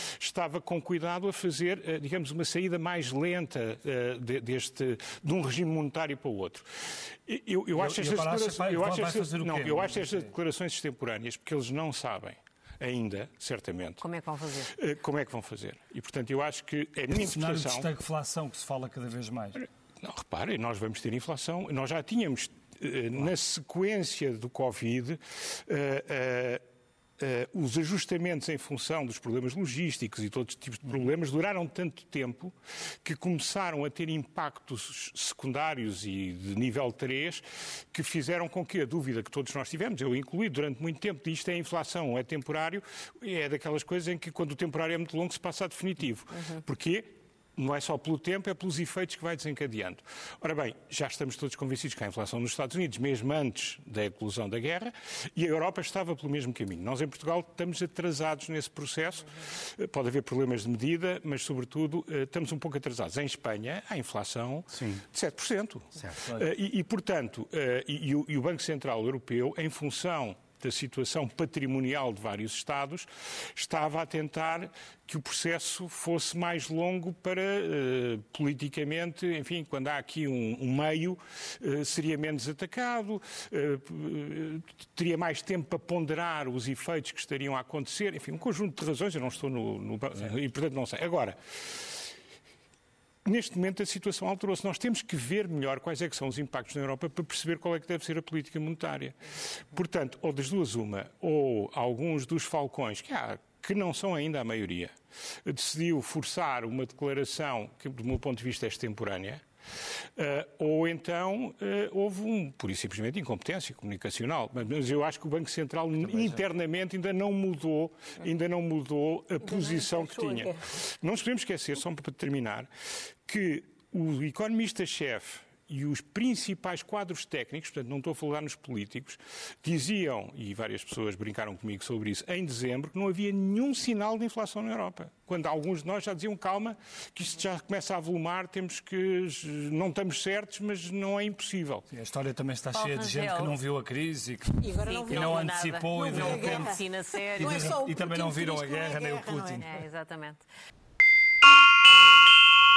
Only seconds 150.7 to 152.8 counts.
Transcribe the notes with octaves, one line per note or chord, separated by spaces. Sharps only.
C7
C#6 F6 D#7 F7
E7 F#7
F7 G7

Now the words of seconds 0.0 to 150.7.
estava com cuidado a fazer, eh, digamos, uma saída mais lenta eh, deste, de um regime monetário para o outro. Eu, eu acho estas declarações, não, eu acho estas declarações extemporâneas porque eles não sabem ainda, certamente. Como é que vão fazer? Eh, como é que vão fazer? E, portanto, eu acho que é a minha interpretação... cenário de estagflação que se fala cada vez mais. Não, reparem, nós vamos ter inflação. Nós já tínhamos, na sequência do Covid, uh, os ajustamentos em função dos problemas logísticos e todos os tipos de problemas duraram tanto tempo que começaram a ter impactos secundários e de nível 3 que fizeram com que a dúvida que todos nós tivemos, eu incluí durante muito tempo, de isto é inflação, é temporário, é daquelas coisas em que quando o temporário é muito longo se passa a definitivo. Uhum. Porquê? Não é só pelo tempo, é pelos efeitos que vai desencadeando. Ora bem, já estamos todos convencidos que há inflação nos Estados Unidos, mesmo antes da eclosão da guerra, e a Europa estava pelo mesmo caminho. Nós, em Portugal, estamos atrasados nesse processo. Pode haver problemas de medida, mas, sobretudo, eh, estamos um pouco atrasados. Em Espanha, há inflação Sim. de 7%. Certo. Eh, e, e, portanto, eh, e, e o Banco Central Europeu, em função da situação patrimonial de vários Estados, estava a tentar que o processo fosse mais longo para, uh, politicamente, enfim, quando há aqui um, um meio, uh, seria menos atacado, uh, teria mais tempo para ponderar os efeitos que estariam a acontecer, enfim, um conjunto de razões, eu não estou no... no e, portanto, não sei. Agora, Neste momento a situação alterou-se. Nós temos que ver melhor quais é são os impactos na Europa para perceber qual é que deve ser a política monetária. Portanto, ou das duas uma, ou alguns dos falcões, que há que não são ainda a maioria, decidiu forçar uma declaração que, do meu ponto de vista, é extemporânea, ou então uh, houve um, por isso simplesmente, incompetência comunicacional. Mas eu acho que o Banco Central internamente ainda não mudou, ainda não mudou a posição que tinha. Não nos podemos esquecer, só para terminar, que o economista-chefe e os principais quadros técnicos, portanto não estou a falar nos políticos, diziam, e várias pessoas brincaram comigo sobre isso, em dezembro, que não havia nenhum sinal de inflação na Europa. Quando alguns de nós já diziam, calma, que isto já começa a avolumar, temos que. não estamos certos, mas não é impossível. Sim, a história também está cheia de gente que não viu a crise e que e agora não, e não antecipou e de repente. E, também não viram a guerra, nem o Putin. É, exatamente.